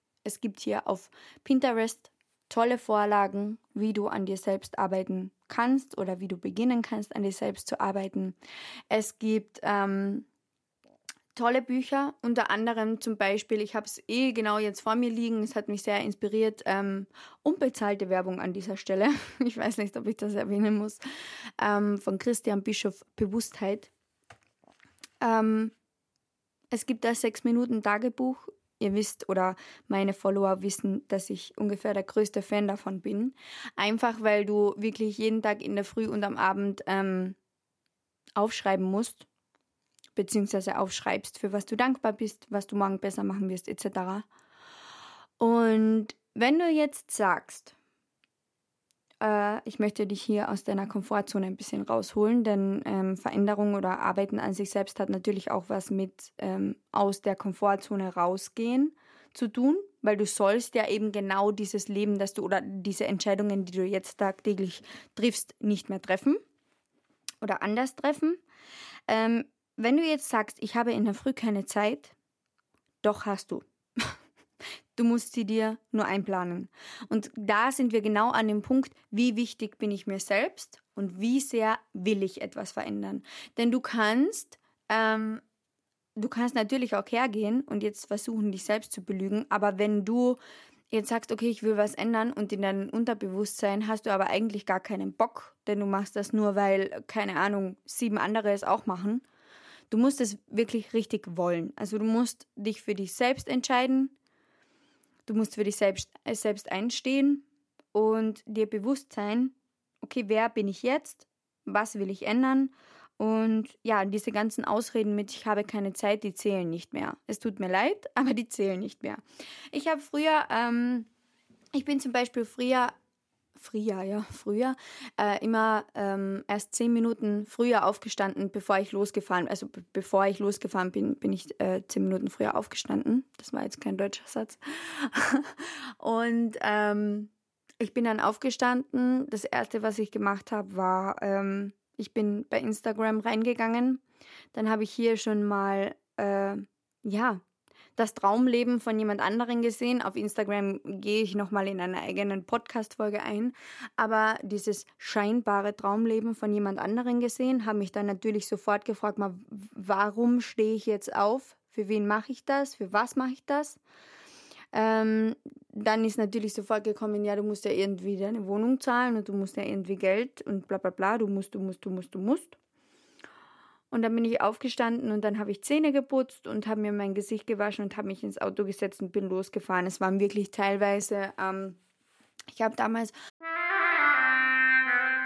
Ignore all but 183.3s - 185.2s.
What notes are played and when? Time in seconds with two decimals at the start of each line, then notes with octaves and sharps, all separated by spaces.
183.43 E4
183.57 F4
183.70 G4
183.79 E4
183.84 F4
183.92 E4
183.98 D4
184.14 C4
184.87 B3
185.00 C4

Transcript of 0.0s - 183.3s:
es gibt hier auf Pinterest tolle Vorlagen, wie du an dir selbst arbeiten kannst oder wie du beginnen kannst, an dir selbst zu arbeiten. Es gibt ähm, tolle Bücher, unter anderem zum Beispiel, ich habe es eh genau jetzt vor mir liegen, es hat mich sehr inspiriert, ähm, unbezahlte Werbung an dieser Stelle, ich weiß nicht, ob ich das erwähnen muss, ähm, von Christian Bischof Bewusstheit. Ähm, es gibt das sechs Minuten Tagebuch ihr wisst oder meine Follower wissen, dass ich ungefähr der größte Fan davon bin. Einfach weil du wirklich jeden Tag in der Früh und am Abend ähm, aufschreiben musst, beziehungsweise aufschreibst, für was du dankbar bist, was du morgen besser machen wirst, etc. Und wenn du jetzt sagst, äh, ich möchte dich hier aus deiner Komfortzone ein bisschen rausholen, denn ähm, Veränderung oder Arbeiten an sich selbst hat natürlich auch was mit ähm, aus der Komfortzone rausgehen zu tun, weil du sollst ja eben genau dieses Leben, das du oder diese Entscheidungen, die du jetzt tagtäglich triffst, nicht mehr treffen oder anders treffen. Ähm, wenn du jetzt sagst, ich habe in der Früh keine Zeit, doch hast du. Du musst sie dir nur einplanen. Und da sind wir genau an dem Punkt, wie wichtig bin ich mir selbst und wie sehr will ich etwas verändern. Denn du kannst, ähm, du kannst natürlich auch hergehen und jetzt versuchen, dich selbst zu belügen, aber wenn du jetzt sagst, okay, ich will was ändern und in deinem Unterbewusstsein hast du aber eigentlich gar keinen Bock, denn du machst das nur, weil, keine Ahnung, sieben andere es auch machen. Du musst es wirklich richtig wollen. Also du musst dich für dich selbst entscheiden. Du musst für dich selbst, äh, selbst einstehen und dir bewusst sein, okay, wer bin ich jetzt? Was will ich ändern? Und ja, diese ganzen Ausreden mit, ich habe keine Zeit, die zählen nicht mehr. Es tut mir leid, aber die zählen nicht mehr. Ich habe früher, ähm, ich bin zum Beispiel früher, früher, ja, früher, äh, immer ähm, erst zehn Minuten früher aufgestanden, bevor ich losgefahren, also bevor ich losgefahren bin, bin ich äh, zehn Minuten früher aufgestanden. Das war jetzt kein deutscher Satz. Und ähm, ich bin dann aufgestanden. Das erste, was ich gemacht habe, war ähm, ich bin bei Instagram reingegangen. Dann habe ich hier schon mal, äh, ja, das Traumleben von jemand anderen gesehen. Auf Instagram gehe ich nochmal in einer eigenen Podcast-Folge ein. Aber dieses scheinbare Traumleben von jemand anderen gesehen, habe mich dann natürlich sofort gefragt, warum stehe ich jetzt auf? Für wen mache ich das? Für was mache ich das? Ähm, dann ist natürlich sofort gekommen, ja, du musst ja irgendwie deine Wohnung zahlen und du musst ja irgendwie Geld und bla bla bla, du musst, du musst, du musst, du musst. Und dann bin ich aufgestanden und dann habe ich Zähne geputzt und habe mir mein Gesicht gewaschen und habe mich ins Auto gesetzt und bin losgefahren. Es waren wirklich teilweise, ähm, ich habe damals